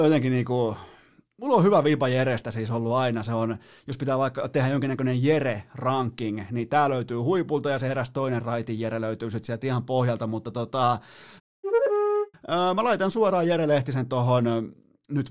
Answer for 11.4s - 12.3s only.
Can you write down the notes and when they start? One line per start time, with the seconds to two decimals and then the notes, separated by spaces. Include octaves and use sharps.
11.64 G4
11.72 A#4
11.80 C#5
11.88 G#4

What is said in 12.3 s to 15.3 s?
mä laitan suoraan Jere Lehtisen tohon, nyt